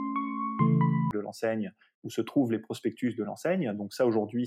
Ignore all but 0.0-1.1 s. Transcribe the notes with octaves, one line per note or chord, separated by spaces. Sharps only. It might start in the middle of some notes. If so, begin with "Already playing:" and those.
Already playing: A3 C#4 C6
C#6
C#3 E3 A3 C6
B5